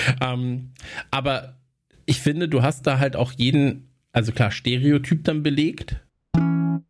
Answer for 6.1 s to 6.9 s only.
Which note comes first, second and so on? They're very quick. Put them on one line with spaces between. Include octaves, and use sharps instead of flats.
E3 D4 C#4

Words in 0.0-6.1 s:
Ähm, aber ich finde, du hast da halt auch jeden, also klar, Stereotyp dann belegt.